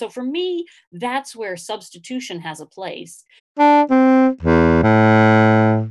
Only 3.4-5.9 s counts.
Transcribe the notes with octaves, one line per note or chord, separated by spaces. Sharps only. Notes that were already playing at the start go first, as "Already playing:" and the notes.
D4
C4
E2
A2